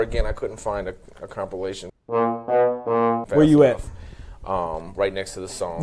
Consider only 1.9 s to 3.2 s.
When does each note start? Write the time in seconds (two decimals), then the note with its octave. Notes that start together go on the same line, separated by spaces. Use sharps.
2.10 A#2
2.48 B2
2.86 A#2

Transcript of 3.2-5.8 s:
Fast Where you at? Um, right next to the song.